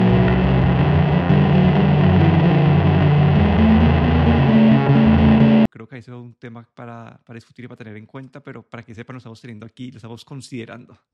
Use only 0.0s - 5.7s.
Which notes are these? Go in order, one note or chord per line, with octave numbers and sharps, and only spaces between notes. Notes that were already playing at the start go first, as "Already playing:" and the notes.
Already playing: A#2 F#3
C2
C2
C2
F2
D3
F2
F2
D3 G3
D3
F#3
F2
G3
D3
F#2 F#3
D3
E3
D3
F3
D3
F#2
D3
D3
F#2
E2 G#3
E2
A3
E2
A#3
C#3
E2 B3
C#3
A#3
C#3
A3
C#3
C#3
C#3
A3
E2
A3
C#3
C#3 A3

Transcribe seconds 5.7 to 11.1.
Creo que eso es un tema para, para discutir y para tener en cuenta, pero para que sepan, lo estamos teniendo aquí, lo estamos considerando.